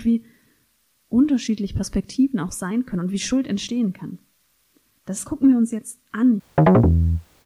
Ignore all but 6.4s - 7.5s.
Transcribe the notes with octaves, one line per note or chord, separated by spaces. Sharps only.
D#3
F#3
A#2
E2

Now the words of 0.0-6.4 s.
wie unterschiedlich Perspektiven auch sein können und wie Schuld entstehen kann. Das gucken wir uns jetzt an.